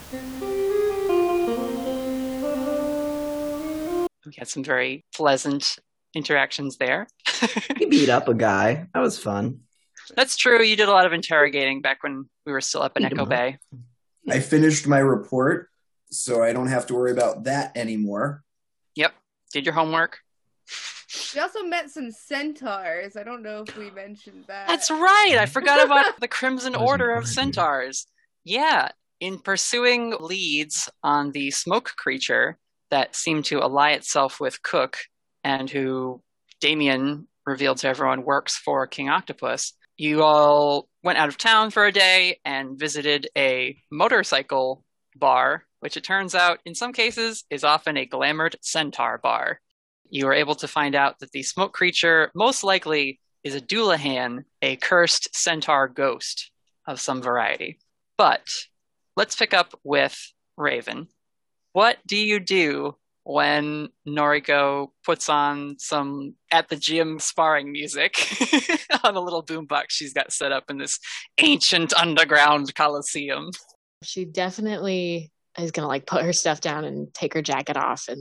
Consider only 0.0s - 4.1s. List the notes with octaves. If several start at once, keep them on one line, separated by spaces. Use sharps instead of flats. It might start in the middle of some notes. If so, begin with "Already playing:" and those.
C4
G4
G#4
G4
F4
F4
A#3
C4
C4
D4
C4
D4
D#4
F4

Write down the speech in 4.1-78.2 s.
We had some very pleasant interactions there. he beat up a guy. That was fun. That's true. You did a lot of interrogating back when we were still up in Echo Bay. I finished my report so I don't have to worry about that anymore. Yep. Did your homework? We also met some centaurs. I don't know if we mentioned that. That's right. I forgot about the Crimson Order of. Centaurs. Yeah. In pursuing leads on the smoke creature that seemed to ally itself with Cook and who Damien revealed to everyone works for King Octopus, you all went out of town for a day and visited a motorcycle bar, which it turns out in some cases is often a glamoured centaur bar. You are able to find out that the smoke creature most likely is a Dullahan, a cursed centaur ghost of some variety. But let's pick up with Raven. What do you do when Noriko puts on some at the gym sparring music on a little boombox she's got set up in this ancient underground coliseum? She definitely is gonna like put her stuff down and take her jacket off and